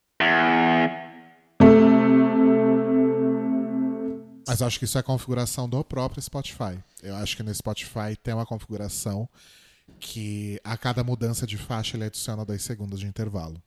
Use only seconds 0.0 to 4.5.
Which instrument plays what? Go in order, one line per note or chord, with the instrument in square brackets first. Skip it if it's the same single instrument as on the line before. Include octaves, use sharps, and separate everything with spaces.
[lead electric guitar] E2
[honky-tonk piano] C3 A3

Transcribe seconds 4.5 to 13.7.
Mas eu acho que isso é configuração do próprio Spotify. Eu acho que no Spotify tem uma configuração que a cada mudança de faixa ele adiciona dois segundos de intervalo.